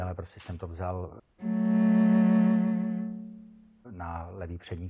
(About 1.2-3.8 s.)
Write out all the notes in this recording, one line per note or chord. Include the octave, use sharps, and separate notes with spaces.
F#3 A3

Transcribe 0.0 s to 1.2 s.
ale prostě jsem to vzal